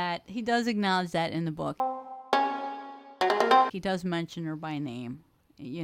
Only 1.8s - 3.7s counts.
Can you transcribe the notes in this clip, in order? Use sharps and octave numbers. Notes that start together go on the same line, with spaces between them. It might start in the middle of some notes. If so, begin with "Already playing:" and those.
Already playing: C4
C#4
F#3
G#3
A#3
C4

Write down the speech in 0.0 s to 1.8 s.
that. He does acknowledge that in the book.